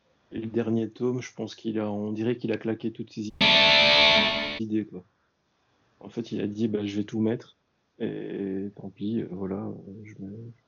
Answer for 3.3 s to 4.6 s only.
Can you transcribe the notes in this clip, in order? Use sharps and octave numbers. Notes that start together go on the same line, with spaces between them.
A3 D4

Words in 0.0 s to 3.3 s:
et le dernier tome, je pense qu'il a, on dirait qu'il a claqué toutes ses